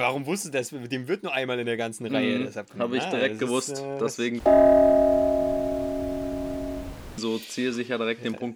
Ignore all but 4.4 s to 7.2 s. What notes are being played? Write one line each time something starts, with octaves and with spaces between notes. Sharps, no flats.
C#4 F#4 D#5 E5 G#5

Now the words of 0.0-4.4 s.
warum wusstest du das? Dem wird nur einmal in der ganzen Reihe Mhm, das abgenommen. Habe ich Ja, direkt das gewusst. Ist, äh, Deswegen